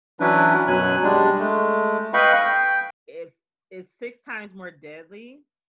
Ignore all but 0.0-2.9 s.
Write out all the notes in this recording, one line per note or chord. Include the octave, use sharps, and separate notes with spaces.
E3 F#3 C#4 D4 E4 B4
F#2 B2 F#3 G#5 F#6
G3 G#3 D4
G#3 A3
B4 D#5 F5 G5 B5 C#6
G5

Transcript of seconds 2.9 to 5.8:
if it's six times more deadly